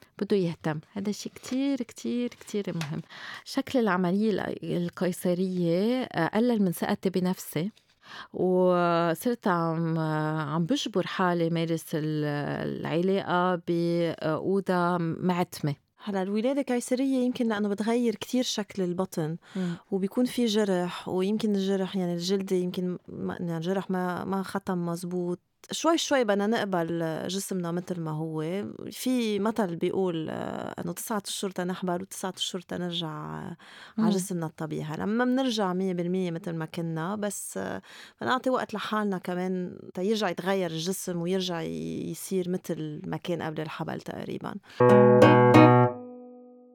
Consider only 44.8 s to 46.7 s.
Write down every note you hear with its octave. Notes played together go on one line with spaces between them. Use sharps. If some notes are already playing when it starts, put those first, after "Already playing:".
Already playing: B2
G#3
B2 D#4
B2 D#4